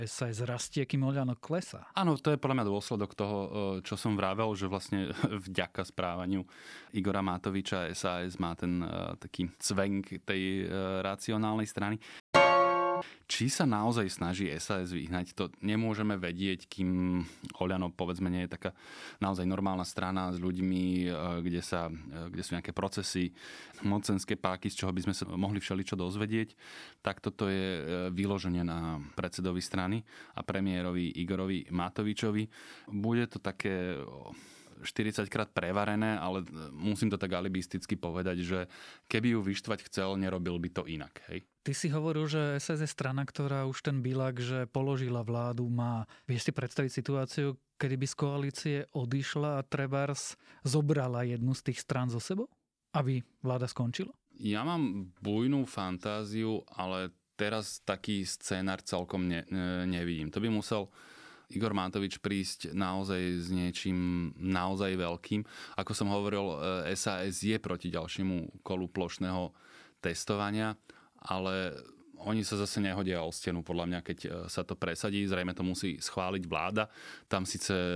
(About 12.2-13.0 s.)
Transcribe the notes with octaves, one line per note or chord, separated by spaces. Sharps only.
F3 C#5